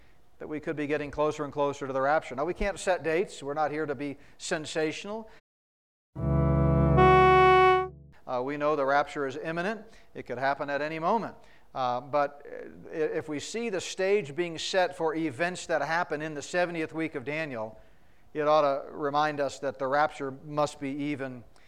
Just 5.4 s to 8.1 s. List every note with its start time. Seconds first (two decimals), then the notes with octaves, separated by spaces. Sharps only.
6.19 C#2 E3
6.97 F#4